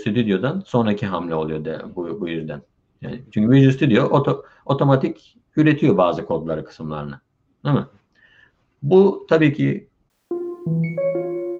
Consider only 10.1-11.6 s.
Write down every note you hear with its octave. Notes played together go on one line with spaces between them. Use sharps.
F4
E3
C#7
C#5
F4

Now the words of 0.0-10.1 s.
Studio'dan sonraki hamle oluyor da bu, bu yüzden. Yani çünkü Visual Studio oto, otomatik üretiyor bazı kodları kısımlarını. Değil mi? Bu tabii ki